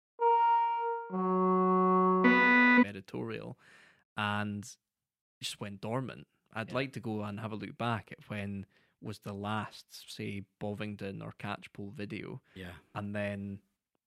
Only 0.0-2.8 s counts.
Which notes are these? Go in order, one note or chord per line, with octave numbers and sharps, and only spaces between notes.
A#4
F#3
B3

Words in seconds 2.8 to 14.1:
editorial, and just went dormant. I'd like to go and have a look back at when was the last, say, Bovingdon or Catchpole video yeah. and then